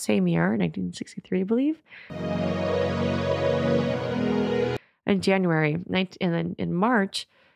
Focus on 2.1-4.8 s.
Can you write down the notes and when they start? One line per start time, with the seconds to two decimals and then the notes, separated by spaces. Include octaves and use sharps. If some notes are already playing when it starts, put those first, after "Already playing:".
Already playing: F#2 C#3 E3 A#3 D#5
2.29 C#5
2.60 B4
3.80 E2 B2 G#3 B3 A#4
4.10 G#4
4.39 B4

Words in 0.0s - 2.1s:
same year, 1963, I believe.